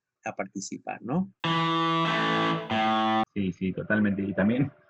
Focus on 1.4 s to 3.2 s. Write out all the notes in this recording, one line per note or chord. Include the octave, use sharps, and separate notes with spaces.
E3
E3 A3
A2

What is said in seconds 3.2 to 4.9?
Sí, sí, totalmente. Y también,